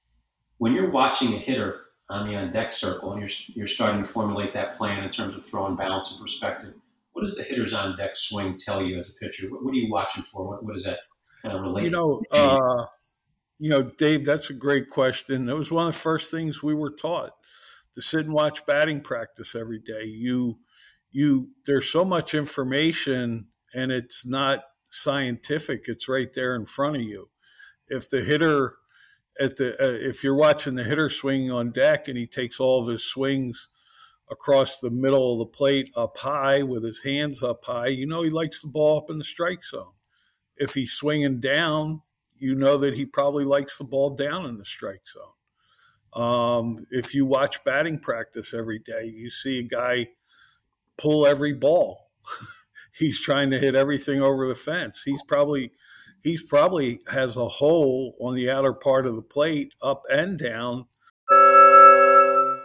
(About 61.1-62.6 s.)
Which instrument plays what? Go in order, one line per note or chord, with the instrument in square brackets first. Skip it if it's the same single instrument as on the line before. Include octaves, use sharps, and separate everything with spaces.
[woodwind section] C3 C#5 E6